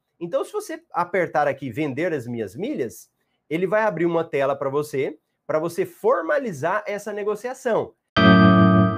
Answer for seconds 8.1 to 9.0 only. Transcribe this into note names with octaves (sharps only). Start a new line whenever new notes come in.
F#2 A2 E5 D6 D#6 G6